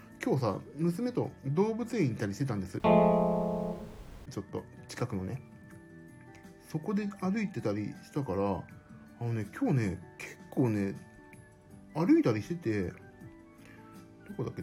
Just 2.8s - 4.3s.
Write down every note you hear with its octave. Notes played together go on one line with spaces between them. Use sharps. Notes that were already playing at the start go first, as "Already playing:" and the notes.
F3 G#3 A3